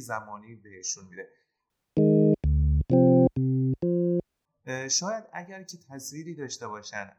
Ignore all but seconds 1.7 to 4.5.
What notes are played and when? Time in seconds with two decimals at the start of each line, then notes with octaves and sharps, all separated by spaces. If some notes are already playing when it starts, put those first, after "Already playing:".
1.97 D#3 G#3
2.44 D2
2.90 C3 F3 C4
3.36 C3
3.82 F3